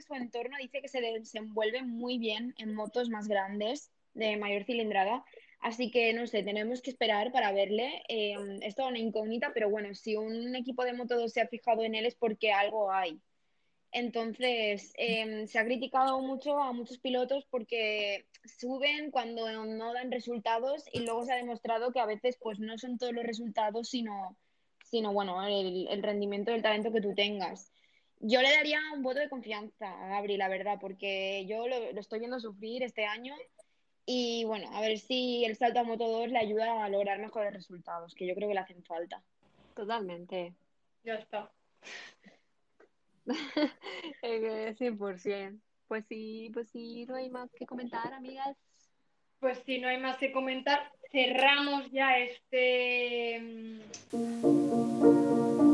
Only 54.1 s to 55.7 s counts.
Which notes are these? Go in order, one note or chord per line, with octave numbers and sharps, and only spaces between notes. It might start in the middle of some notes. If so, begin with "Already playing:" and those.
A#3
D4 F4 A#4 C#5
A#3
D4 F4 A#4 C#5
A#3
D4